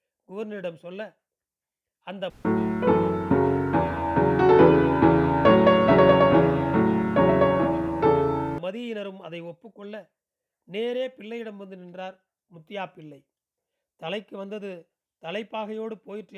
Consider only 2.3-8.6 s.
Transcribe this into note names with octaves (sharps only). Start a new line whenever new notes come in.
A2 F#3
B4
F#2 E3 A4
F#2 C#3 F#3
E2 E3
E2 C#3 F#3
F#4
A4
E2 C#3 E3 B4
E2 C#3 E3
A2 F#3 C#5
C#5
E2 C#3 F#3 E5
C#5
C#5
C#5
E2 C#3 E3
A2 F#3
E2 C#3 F#3 C#5
E5
C#5
E2 E3
E2 C#3 E3 A4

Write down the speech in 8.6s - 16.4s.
மதியினரும் அதை ஒப்புக்கொள்ள நேரே பிள்ளையிடம் வந்து நின்றார் முத்தியா பிள்ளை தலைக்கு வந்தது தலைப்பாகையோடு போயிற்று